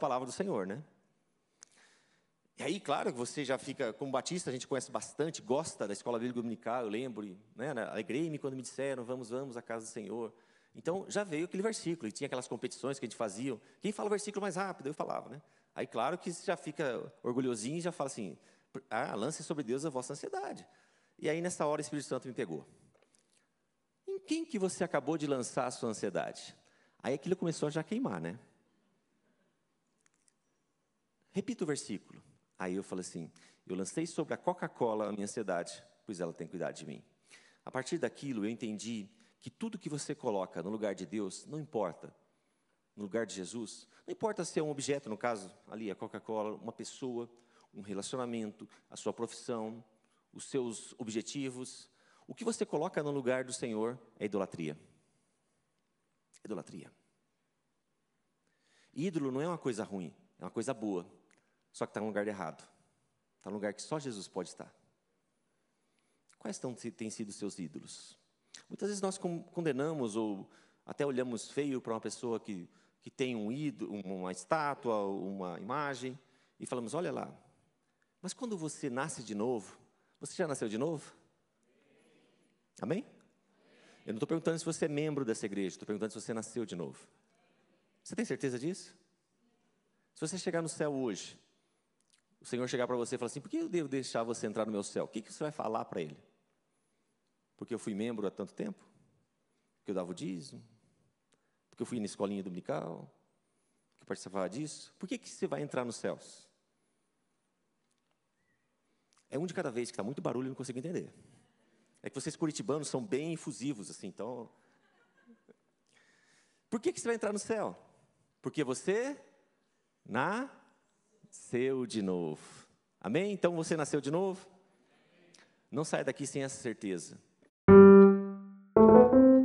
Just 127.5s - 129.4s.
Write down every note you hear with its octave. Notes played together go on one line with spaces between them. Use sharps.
G3
A3
A3
B3
C4